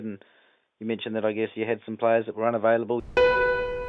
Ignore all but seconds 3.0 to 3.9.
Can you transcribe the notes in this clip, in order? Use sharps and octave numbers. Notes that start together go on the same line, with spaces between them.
B4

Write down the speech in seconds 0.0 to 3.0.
and you mentioned that I guess you had some players that were unavailable.